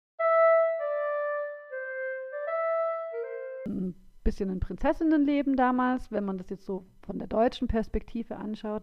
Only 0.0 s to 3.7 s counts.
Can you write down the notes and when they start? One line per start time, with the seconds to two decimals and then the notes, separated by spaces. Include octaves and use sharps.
0.20 E5
0.80 D5
1.72 C5
2.32 D5
2.47 E5
3.13 A#4
3.23 C5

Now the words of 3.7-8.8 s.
ein bisschen ein Prinzessinnenleben damals, wenn man das jetzt so von der deutschen Perspektive anschaut.